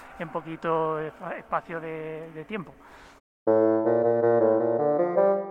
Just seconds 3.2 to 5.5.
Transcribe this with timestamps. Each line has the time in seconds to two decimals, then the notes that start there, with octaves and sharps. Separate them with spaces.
3.47 A2
3.85 A#2
4.04 A#2
4.22 A#2
4.41 A2
4.60 A#2
4.79 D3
4.98 F3
5.17 G3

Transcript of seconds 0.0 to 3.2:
en poquito espacio de, tiempo.